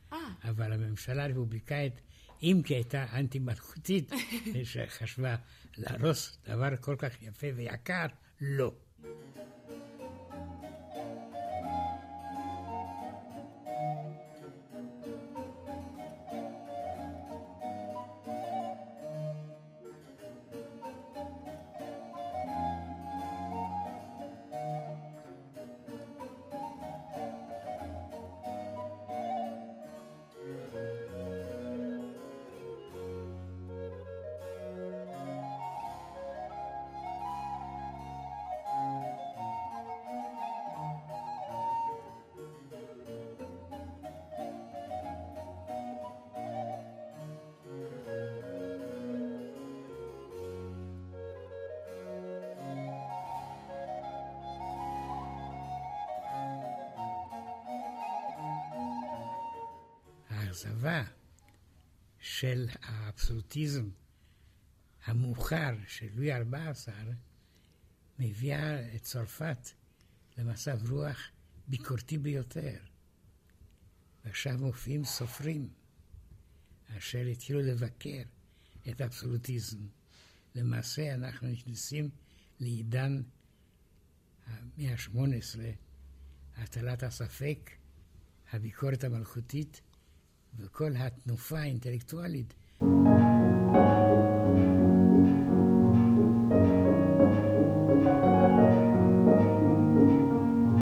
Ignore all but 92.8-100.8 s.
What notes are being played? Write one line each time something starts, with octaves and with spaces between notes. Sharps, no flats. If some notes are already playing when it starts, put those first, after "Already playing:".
Already playing: F#2 C#3 A#3
A#2 D#5 G#5
F#3 A#3
G#5
G#2 C#5 F#5
G#3
F#2
F#3 A#3
C#3
F#3 A#3
A#2
G#3
F#2 A#4 D#5
D#3 G#3 C#5
G#2 C#5
D#3 G#3
C#3 C#5
C#5 F#5
F#3 A#3 C#5 F#5
G#5
C#5 F#5
A#2 A#4 D#5
F#3 A#3
G#2 A#4 D#5
D#3 A#3
C#3 A#4
A#3
A#2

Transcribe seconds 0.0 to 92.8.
אה, אבל הממשלה הרפובליקאית אם כי הייתה אנטי-מלכותית, שחשבה להרוס דבר כל כך יפה ויקר, לא. האבסולוטיזם המאוחר של לואי ה-14 מביאה את צרפת למצב רוח ביקורתי ביותר. ועכשיו מופיעים סופרים אשר התחילו לבקר את האבסולוטיזם. למעשה אנחנו נכנסים לעידן המאה ה-18, הטלת הספק, הביקורת המלכותית וכל התנופה האינטלקטואלית